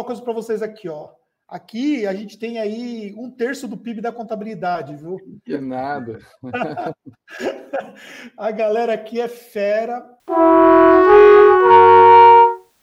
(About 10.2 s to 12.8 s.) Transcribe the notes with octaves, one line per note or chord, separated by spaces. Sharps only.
E4 F#4
G#4
A#4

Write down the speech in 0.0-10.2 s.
coisa para vocês aqui, ó. Aqui a gente tem aí um terço do PIB da contabilidade, viu? Que nada. a galera aqui é fera